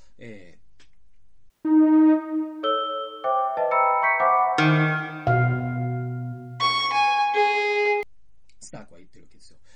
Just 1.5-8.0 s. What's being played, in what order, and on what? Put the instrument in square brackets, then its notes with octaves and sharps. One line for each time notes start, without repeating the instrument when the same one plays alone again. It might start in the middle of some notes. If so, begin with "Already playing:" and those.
[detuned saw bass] D#4
[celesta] A4 C#5 E6 G7
C5 E5 G5 D6
B4 D#5 E5 A5
E5 G5 A#5 B5 E6 C#7
A#5 C#6 G6 B6 C#7
C5 E5 F#5 G#5 B5 D6
[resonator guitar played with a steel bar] D#3
[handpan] B2 F5
[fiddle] C#6
G#5
G#4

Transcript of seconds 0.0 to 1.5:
えー